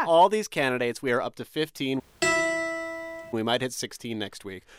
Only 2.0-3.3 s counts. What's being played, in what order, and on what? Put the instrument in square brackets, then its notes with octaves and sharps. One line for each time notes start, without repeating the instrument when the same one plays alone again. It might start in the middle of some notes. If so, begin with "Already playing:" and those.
[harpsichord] E4